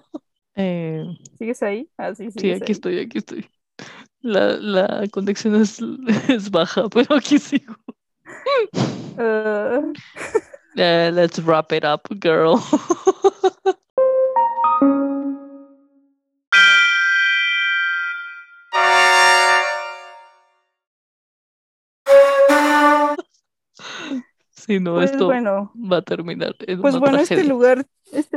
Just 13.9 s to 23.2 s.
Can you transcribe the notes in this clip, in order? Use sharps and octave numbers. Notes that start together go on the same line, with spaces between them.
C5
A#5
D#6
C#4
F6 G6 B6 D7 D#7 G7
F#4 C#5 D5 F5 A#5
C#5
D4